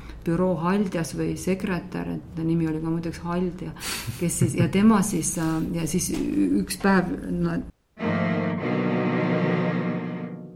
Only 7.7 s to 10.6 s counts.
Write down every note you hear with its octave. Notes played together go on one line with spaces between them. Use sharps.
G#2 D#3 F3 A3 A#3
B2 D3 D#3 F3 F#3 A#3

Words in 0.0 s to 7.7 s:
büroo haldjas või sekretär, et ta nimi oli ka muideks Haldja, kes siis ja tema siis äh, ja siis üks päev no,